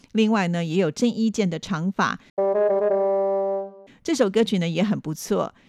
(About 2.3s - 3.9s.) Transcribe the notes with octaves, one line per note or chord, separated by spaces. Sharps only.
G3
G#3
G3
G#3
G3